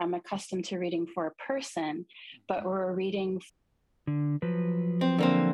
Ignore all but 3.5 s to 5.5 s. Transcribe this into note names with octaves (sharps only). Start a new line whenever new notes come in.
D3
F3 F#3 B4
C4
D3 A#3 C4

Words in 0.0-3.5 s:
I'm accustomed to reading for a person, but we're reading